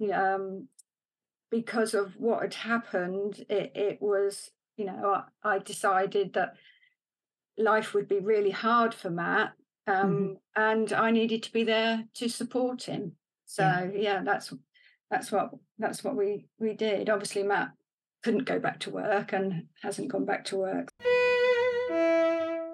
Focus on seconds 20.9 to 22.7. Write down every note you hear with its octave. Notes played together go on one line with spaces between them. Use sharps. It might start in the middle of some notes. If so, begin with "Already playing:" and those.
B4
E4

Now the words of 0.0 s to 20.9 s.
Um, because of what had happened, it, it was, you know, I, I decided that life would be really hard for Matt um, mm-hmm. and I needed to be there to support him. So yeah. yeah, that's that's what that's what we we did. Obviously, Matt couldn't go back to work and hasn't gone back to work.